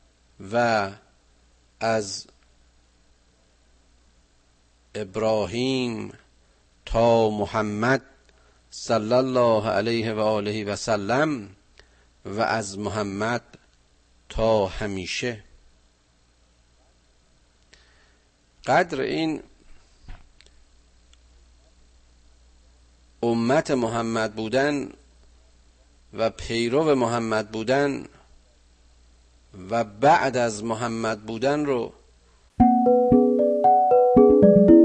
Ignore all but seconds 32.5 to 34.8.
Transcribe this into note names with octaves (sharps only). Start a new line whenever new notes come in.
A#3 C4 F#5
B4
B3 C#4 G#4
D5
F#5
B4
B3 C#4 G#4
C4 D4
F#3 G#3 D5
F#3 G#3
B3 C#4 E4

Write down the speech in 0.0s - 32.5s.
و از ابراهیم تا محمد صلی الله علیه و آله و سلم و از محمد تا همیشه. قدر این امت محمد بودن و پیرو محمد بودن و بعد از محمد بودن رو